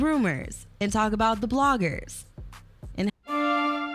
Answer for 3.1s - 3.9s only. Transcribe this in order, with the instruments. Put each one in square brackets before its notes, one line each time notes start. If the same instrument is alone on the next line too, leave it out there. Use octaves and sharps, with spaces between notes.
[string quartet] D4 [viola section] F5 [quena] D6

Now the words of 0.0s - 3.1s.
rumors and talk about the bloggers and